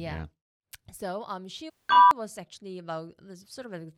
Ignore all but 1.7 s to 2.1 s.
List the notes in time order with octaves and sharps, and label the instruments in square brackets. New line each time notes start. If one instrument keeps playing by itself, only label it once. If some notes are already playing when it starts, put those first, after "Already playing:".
[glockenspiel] B5 D6 G6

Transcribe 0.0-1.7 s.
yeah. yeah. So um, she